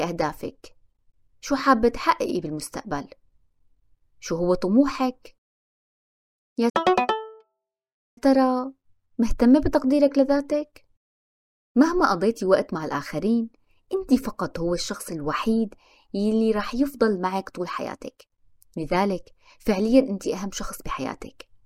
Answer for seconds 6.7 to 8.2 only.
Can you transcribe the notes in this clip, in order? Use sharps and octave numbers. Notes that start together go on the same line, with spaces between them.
E4
F#4
B3
A4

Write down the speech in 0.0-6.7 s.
أهدافك؟ شو حابة تحققي بالمستقبل؟ شو هو طموحك؟ يا